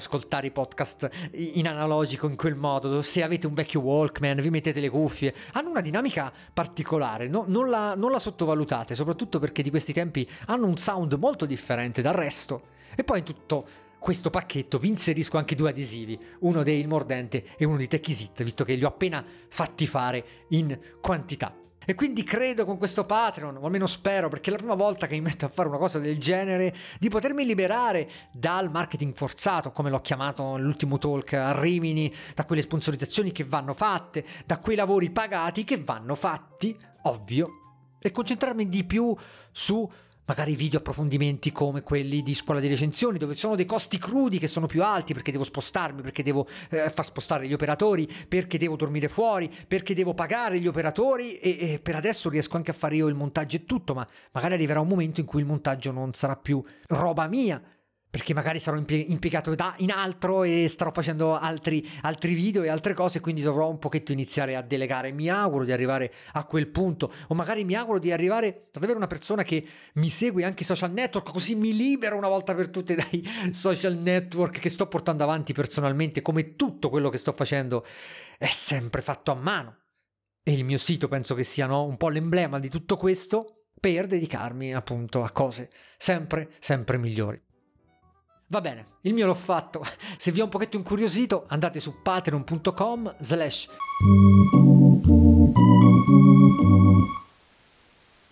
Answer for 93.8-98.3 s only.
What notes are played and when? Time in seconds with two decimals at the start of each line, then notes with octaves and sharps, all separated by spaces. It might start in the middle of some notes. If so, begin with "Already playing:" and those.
Already playing: C#6
94.01 G2 D3 G3
94.53 C#3 F#3 B3 D4
95.04 E2 D3 A#3 D4
95.56 A#2 F#3 B3 D4 B5
95.81 C#6
96.07 C#3 G3 C#4
96.59 G2 F#3 B3 D4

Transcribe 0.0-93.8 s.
ascoltare i podcast in analogico in quel modo se avete un vecchio Walkman vi mettete le cuffie hanno una dinamica particolare no, non, la, non la sottovalutate soprattutto perché di questi tempi hanno un sound molto differente dal resto. E poi tutto questo pacchetto vi inserisco anche due adesivi, uno di Il Mordente e uno di Techisit, visto che li ho appena fatti fare in quantità. E quindi credo con questo Patreon, o almeno spero, perché è la prima volta che mi metto a fare una cosa del genere, di potermi liberare dal marketing forzato, come l'ho chiamato nell'ultimo talk a Rimini, da quelle sponsorizzazioni che vanno fatte, da quei lavori pagati che vanno fatti, ovvio, e concentrarmi di più su magari video approfondimenti come quelli di scuola di recensioni, dove ci sono dei costi crudi che sono più alti perché devo spostarmi, perché devo eh, far spostare gli operatori, perché devo dormire fuori, perché devo pagare gli operatori e, e, per adesso riesco anche a fare io il montaggio e tutto, ma magari arriverà un momento in cui il montaggio non sarà più roba mia, perché magari sarò impiegato in altro e starò facendo altri, altri, video e altre cose, quindi dovrò un pochetto iniziare a delegare. Mi auguro di arrivare a quel punto, o magari mi auguro di arrivare ad avere una persona che mi segue anche i social network, così mi libero una volta per tutte dai social network che sto portando avanti personalmente, come tutto quello che sto facendo è sempre fatto a mano. E il mio sito penso che sia no, un po' l'emblema di tutto questo per dedicarmi appunto a cose sempre, sempre migliori. Va bene, il mio l'ho fatto. Se vi ho un pochetto incuriosito, andate su patreon.com slash